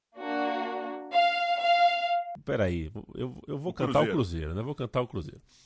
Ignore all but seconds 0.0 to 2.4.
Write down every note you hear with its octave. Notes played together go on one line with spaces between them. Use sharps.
A#3 D4 F#4
F5
F5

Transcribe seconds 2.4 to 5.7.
Peraí, eu, eu vou o cantar Cruzeiro. o Cruzeiro, né? Vou cantar o Cruzeiro.